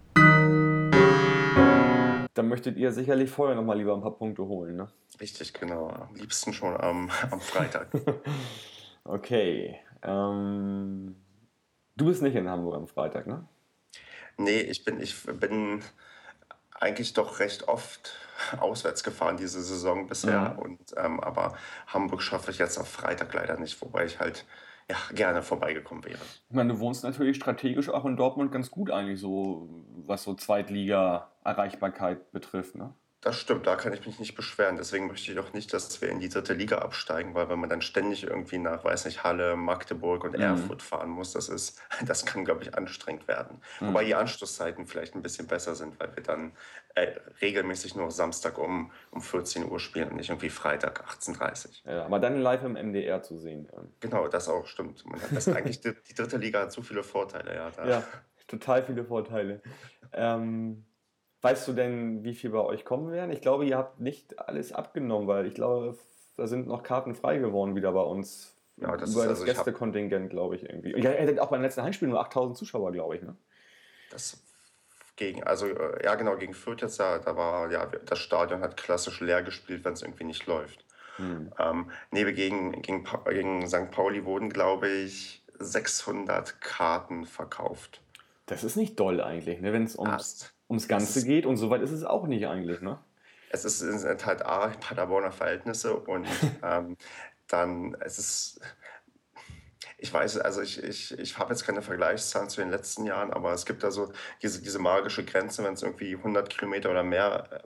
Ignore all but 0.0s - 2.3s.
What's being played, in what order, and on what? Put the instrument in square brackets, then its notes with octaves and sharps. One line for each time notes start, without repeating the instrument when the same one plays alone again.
[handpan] D#3 F#3 D#4 [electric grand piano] D#6 F#6 B6
[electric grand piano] C#3 [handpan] F#3 G4 C#5
[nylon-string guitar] B2 F#4 C5 [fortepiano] C#4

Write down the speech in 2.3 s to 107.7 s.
Dann möchtet ihr sicherlich vorher noch mal lieber ein paar Punkte holen, ne? Richtig, genau. Am liebsten schon am, am Freitag. Okay. Ähm, du bist nicht in Hamburg am Freitag, ne? nee, ich bin, ich bin eigentlich doch recht oft auswärts gefahren diese Saison bisher. Und, ähm, aber Hamburg schaffe ich jetzt auf Freitag leider nicht, wobei ich halt ja, gerne vorbeigekommen wäre. Ich meine, du wohnst natürlich strategisch auch in Dortmund ganz gut eigentlich so, was so Zweitliga Erreichbarkeit betrifft. Ne? Das stimmt, da kann ich mich nicht beschweren. Deswegen möchte ich doch nicht, dass wir in die dritte Liga absteigen, weil wenn man dann ständig irgendwie nach, weiß nicht, Halle, Magdeburg und mhm. Erfurt fahren muss, das ist, das kann, glaube ich, anstrengend werden. Mhm. Wobei die Anschlusszeiten vielleicht ein bisschen besser sind, weil wir dann äh, regelmäßig nur Samstag um, um 14 Uhr spielen und nicht irgendwie Freitag 18.30 Uhr. Ja, aber dann live im MDR zu sehen. Ja. Genau, das auch stimmt. Man hat das eigentlich, die, die, dritte Liga hat so viele Vorteile, ja. Da. Ja, total viele Vorteile. Ähm, Weißt du denn, wie viel bei euch kommen werden? Ich glaube, ihr habt nicht alles abgenommen, weil ich glaube, da sind noch Karten frei geworden wieder bei uns. Ja, das Über ist, also das Gästekontingent, glaube ich, irgendwie. Ihr hättet auch beim letzten Heimspiel nur 8000 Zuschauer, glaube ich, ne? Das gegen, also äh, ja genau, gegen Fürth jetzt, da, da war, ja, das Stadion hat klassisch leer gespielt, wenn es irgendwie nicht läuft. Hm. Ähm, nee, gegen, gegen, gegen St. Pauli wurden, glaube ich, 600 Karten verkauft. Das ist nicht doll eigentlich, ne? wenn es ums, ums Ganze geht und so weit ist es auch nicht eigentlich. Ne? Es ist, es sind halt A, Paderborner Verhältnisse und ähm, dann, es ist, ich weiß, also ich, ich, ich habe jetzt keine Vergleichszahlen zu den letzten Jahren, aber es gibt da so diese, diese magische Grenze, wenn es irgendwie 100 Kilometer oder mehr